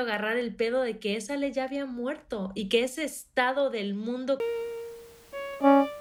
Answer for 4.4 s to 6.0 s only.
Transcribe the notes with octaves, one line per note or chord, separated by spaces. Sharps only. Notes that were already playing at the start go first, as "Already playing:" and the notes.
Already playing: A#4
C#5
C#4 D5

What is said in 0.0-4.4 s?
agarrar el pedo de que esa ley ya había muerto y que ese estado del mundo